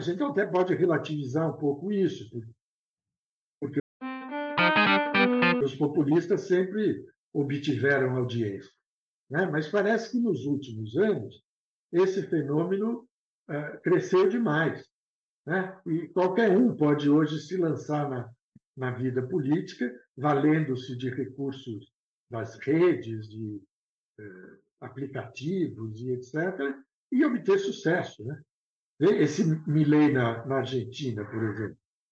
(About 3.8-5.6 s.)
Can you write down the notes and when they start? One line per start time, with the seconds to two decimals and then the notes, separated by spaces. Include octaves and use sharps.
4.02 C4
4.30 D4
4.58 F3 D#4
4.77 G#3
4.86 G3 D4
5.14 G3 B3
5.42 F3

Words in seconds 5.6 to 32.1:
os populistas sempre obtiveram audiência. Né? Mas parece que nos últimos anos esse fenômeno uh, cresceu demais. Né? E qualquer um pode hoje se lançar na, na vida política, valendo-se de recursos das redes, de uh, aplicativos e etc., e obter sucesso. Né? Esse Milley na, na Argentina, por exemplo.